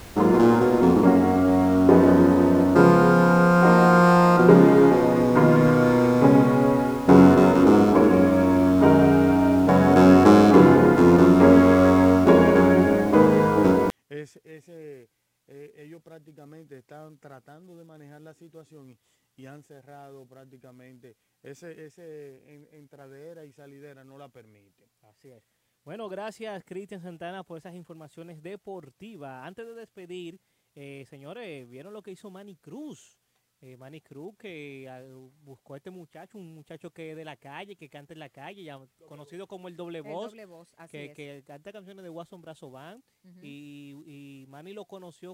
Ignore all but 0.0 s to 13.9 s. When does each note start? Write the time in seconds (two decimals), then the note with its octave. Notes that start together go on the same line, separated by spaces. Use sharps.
0.16 G#2 F#3 A#3 F4
0.33 B2
0.39 A#2
0.60 B2
0.82 F2
0.95 G#2
1.02 F#2 A#3 C#4 F#4
1.89 F3 B3 D#4 G#4
2.75 C#3 F3 G#3 B3
3.62 A#3 D#4 F#4
4.38 B2
4.48 C#3 F3 G#3 D#4
4.91 B2
5.35 D#3 A#3 F4
6.21 C#3 G#3 C#4
7.08 F#2 C#3 F#3 B3 F4 G#4
7.36 F#2
7.54 F#2
7.66 G#2
7.94 F#2 A#3 F4 A#4 C#5
8.01 G#2
8.09 F#2
8.80 D#3 G#3 D#4 F#4 A#4
9.67 F#2 C#3 G#3 B3 F#4 C#5
9.96 F#2
10.25 G#2
10.53 F#2 C#3 F3 B3 F4
10.96 F2
11.18 F#2
11.40 A#3 C#4 G#4 C#5
12.26 F2 G#3 D#4 A#4 C#5
12.55 F#2
12.76 F#2
12.85 G#2
13.12 G#2 D#3 A#3 D#4 G#4 B4
13.57 G#2
13.64 F#2